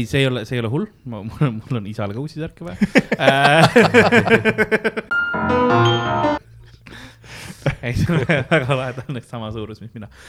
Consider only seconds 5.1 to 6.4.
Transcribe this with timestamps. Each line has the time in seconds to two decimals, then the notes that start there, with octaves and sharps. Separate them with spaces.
5.11 F6
5.34 F1
5.49 B3
5.70 A#2
5.85 G7
6.05 C#2
6.23 D4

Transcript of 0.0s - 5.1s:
ei, see ei ole, see ei ole hull, ma, mul, mul on isale ka uusi särke vaja äh.